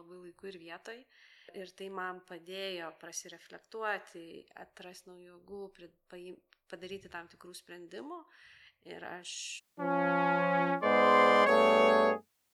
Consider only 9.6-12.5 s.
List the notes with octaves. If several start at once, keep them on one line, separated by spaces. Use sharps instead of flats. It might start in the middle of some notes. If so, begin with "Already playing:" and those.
F3 C#4
G#2 G#3 B3 C5 D5 C6
G2 A3 B3 G#4 C#5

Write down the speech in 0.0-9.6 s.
labai laiku ir vietoj. Uh, Ir tai man padėjo prasireflektuoti, atrasti naujų jėgų, padaryti tam tikrų sprendimų. Ir aš